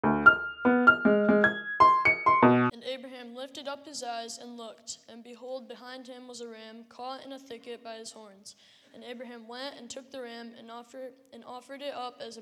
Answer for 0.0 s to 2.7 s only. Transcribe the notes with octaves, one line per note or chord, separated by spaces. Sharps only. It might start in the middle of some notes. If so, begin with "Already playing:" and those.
D2
F6
B3
F6
G#3
G#3
G#6
C6
C#7
C6
B2